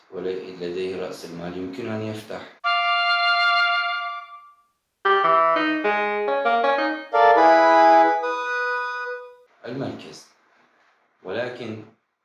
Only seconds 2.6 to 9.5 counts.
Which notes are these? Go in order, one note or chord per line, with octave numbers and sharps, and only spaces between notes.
F5 D6
G4
E3
D#4
G#3
C#4
A#3
C#4
D#4
A4 A#4 D5 F5
E4 G#4 B4 B5
B4 D#6